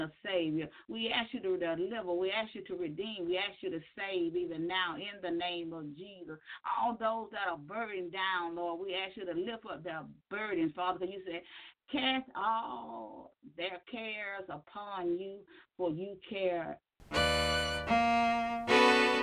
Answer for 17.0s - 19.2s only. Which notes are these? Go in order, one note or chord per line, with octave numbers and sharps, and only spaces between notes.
D#2 B4 D5 F#6
A#3
B3 C#4 F#4 A4 B4 D5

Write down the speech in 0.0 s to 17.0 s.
a Savior. We ask you to deliver. We ask you to redeem. We ask you to save even now in the name of Jesus. All those that are burdened down, Lord, we ask you to lift up their burdens, Father, because you said, Cast all their cares upon you, for you care